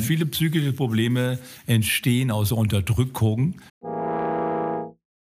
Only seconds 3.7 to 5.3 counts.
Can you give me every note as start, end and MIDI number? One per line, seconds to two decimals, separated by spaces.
3.83 4.86 33
3.83 4.86 52
3.83 4.86 55
3.83 4.86 58
3.83 4.86 68